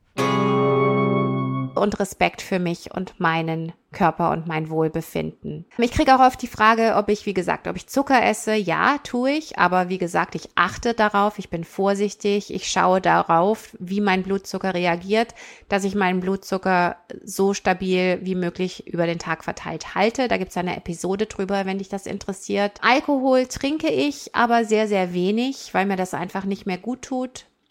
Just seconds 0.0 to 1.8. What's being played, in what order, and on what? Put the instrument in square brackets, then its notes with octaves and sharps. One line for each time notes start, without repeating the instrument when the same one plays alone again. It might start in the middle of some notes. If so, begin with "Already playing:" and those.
[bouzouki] A2 F3 G#4 [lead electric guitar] C3 [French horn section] G3 [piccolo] C#6